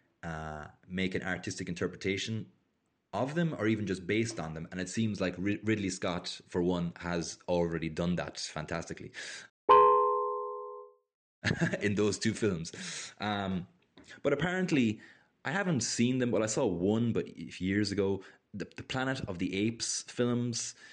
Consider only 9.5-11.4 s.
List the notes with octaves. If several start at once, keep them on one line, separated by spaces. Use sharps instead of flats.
G#4 B4 A5 A#5 C6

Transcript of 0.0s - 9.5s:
uh, make an artistic interpretation of them or even just based on them. And it seems like Ridley Scott, for one, has already done that fantastically